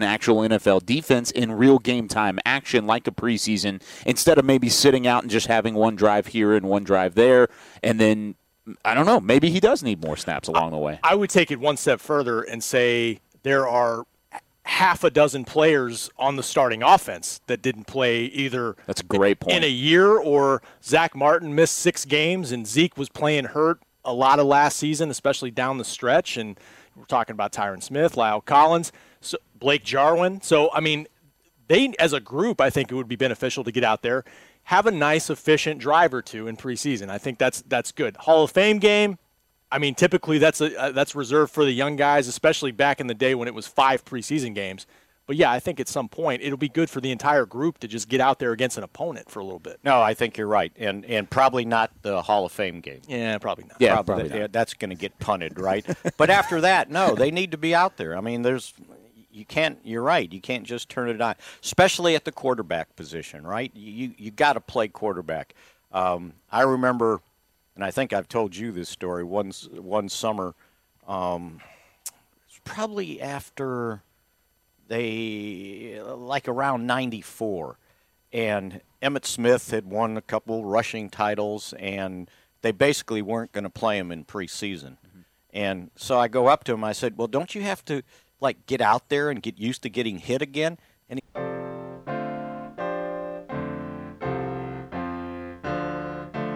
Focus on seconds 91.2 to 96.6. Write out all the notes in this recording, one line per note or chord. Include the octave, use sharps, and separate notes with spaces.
C3 F3 C4 A4 D5
D3 A3 C4 F4 C5
F3 D4 G4 C5
F2 D3 A3 C4
C2 C3 F3 C4 A4
F2 F3 C4
D2 D3 F3
D3 F3 A3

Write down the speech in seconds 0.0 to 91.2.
actual NFL defense in real game time action like a preseason instead of maybe sitting out and just having one drive here and one drive there and then I don't know, maybe he does need more snaps along the way. I would take it one step further and say there are half a dozen players on the starting offense that didn't play either That's a great point. in a year or Zach Martin missed six games and Zeke was playing hurt a lot of last season, especially down the stretch. And we're talking about Tyron Smith, La'el Collins, so Blake Jarwin. So, I mean, they, as a group, I think it would be beneficial to get out there, have a nice, efficient drive or two in preseason. I think that's that's good. Hall of Fame game. I mean, typically that's a, uh, that's reserved for the young guys, especially back in the day when it was five preseason games. But yeah, I think at some point it'll be good for the entire group to just get out there against an opponent for a little bit. No, I think you're right, and and probably not the Hall of Fame game. Yeah, probably not. Yeah, probably, probably not. that's going to get punted, right? but after that, no, they need to be out there. I mean, there's you can't. You're right. You can't just turn it on, especially at the quarterback position, right? You you got to play quarterback. Um, I remember, and I think I've told you this story. One one summer, um, probably after they like around 94 and Emmitt Smith had won a couple rushing titles and they basically weren't going to play him in preseason. Mm-hmm. And so I go up to him I said, "Well, don't you have to like get out there and get used to getting hit again?" And